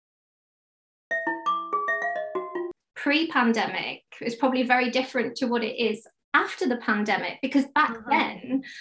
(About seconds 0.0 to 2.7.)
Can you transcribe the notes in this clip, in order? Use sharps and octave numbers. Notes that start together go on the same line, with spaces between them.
E5
E4
D6
G#4
E5
F5
D#5
F#4
F4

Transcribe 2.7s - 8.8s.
pre-pandemic is probably very different to what it is after the pandemic because back mm-hmm. then